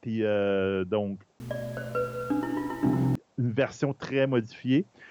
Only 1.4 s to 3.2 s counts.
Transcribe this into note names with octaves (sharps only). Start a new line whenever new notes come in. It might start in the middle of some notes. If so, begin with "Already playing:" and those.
Already playing: B2 A3
D5
C5
B4
D4
E4
F4
E4
C2 C3 F3 D4
E4